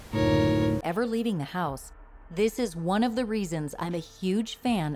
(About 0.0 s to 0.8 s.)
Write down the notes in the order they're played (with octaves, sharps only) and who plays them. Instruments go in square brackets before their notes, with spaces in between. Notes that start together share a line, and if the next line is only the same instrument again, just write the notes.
[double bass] F#1 D2 [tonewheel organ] A2 [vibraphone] D#4 F4 [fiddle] A#4 C#5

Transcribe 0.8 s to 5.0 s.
ever leaving the house. This is one of the reasons I'm a huge fan